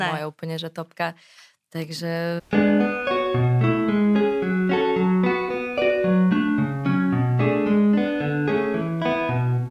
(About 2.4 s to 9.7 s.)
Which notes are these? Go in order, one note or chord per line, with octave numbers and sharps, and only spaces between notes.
G#3 B3 D4
B3
F#4 C#5
B2
A3 E4
G#3
C#4 G#4
F#3
C#4 F#4 A4
F#3
B3 F#4
B3
F#4 B4 D5
F#3
A3 D4
C#3
F#3 C#4
B2
A3 D4 G#4
G#3
B3 D4
D3
A3 C#4 G#4
E3
B3 E4
B2